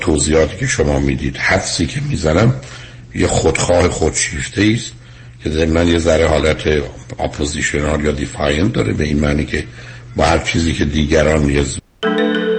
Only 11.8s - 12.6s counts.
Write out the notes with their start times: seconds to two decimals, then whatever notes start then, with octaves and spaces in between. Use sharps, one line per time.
12.03 F#3 A3 D4 A4
12.18 B4
12.35 A4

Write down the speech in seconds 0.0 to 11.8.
توضیحاتی که شما می‌دید حدسی که می‌زنم یه خودخواه خودشیفته است. که یه ذره حالت oppositional یا defiant داره به این معنی که با هر چیزی که دیگران